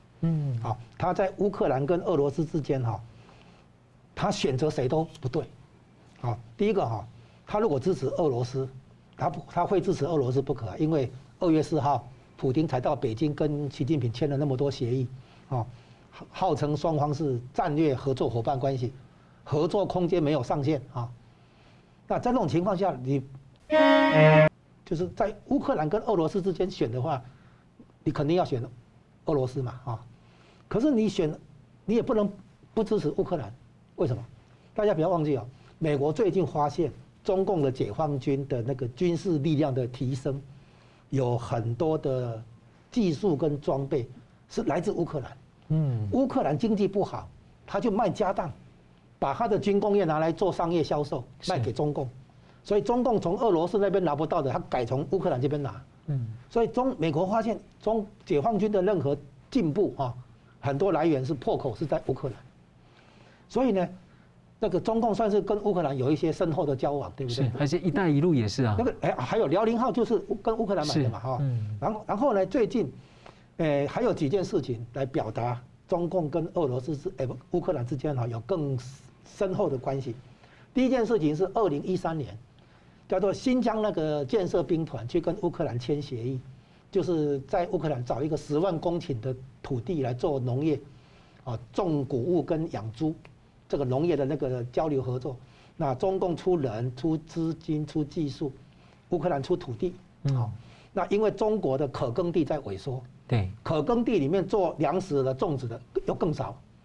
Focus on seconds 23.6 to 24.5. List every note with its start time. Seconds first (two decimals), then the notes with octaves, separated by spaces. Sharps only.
23.72 C#4 D#4
24.13 D#3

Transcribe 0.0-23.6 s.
嗯，好，他在乌克兰跟俄罗斯之间哈，他选择谁都不对。好，第一个哈，他如果支持俄罗斯，他不他会支持俄罗斯不可，因为二月四号，普京才到北京跟习近平签了那么多协议，啊，号称双方是战略合作伙伴关系，合作空间没有上限啊。那在这种情况下，你